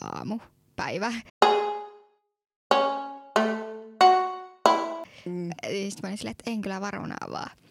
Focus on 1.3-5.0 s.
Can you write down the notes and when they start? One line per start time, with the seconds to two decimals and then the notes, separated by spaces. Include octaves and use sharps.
1.42 G#4
2.71 C#4
3.36 A3
4.01 F#4
4.66 E4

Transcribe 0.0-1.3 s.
aamu, päivä.